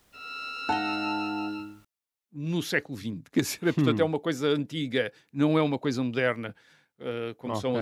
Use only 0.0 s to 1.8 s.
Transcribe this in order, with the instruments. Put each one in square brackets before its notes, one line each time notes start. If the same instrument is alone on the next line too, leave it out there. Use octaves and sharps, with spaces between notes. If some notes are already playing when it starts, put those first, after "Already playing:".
[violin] E6 F6
[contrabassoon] G#2 [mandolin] D#5 F5 F#5 [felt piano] A5